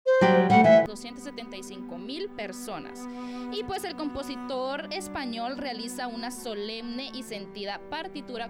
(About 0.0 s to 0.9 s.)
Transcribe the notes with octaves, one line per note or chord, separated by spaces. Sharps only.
C5
F#3 G3 G4
G3 A3 F#5
E3 E5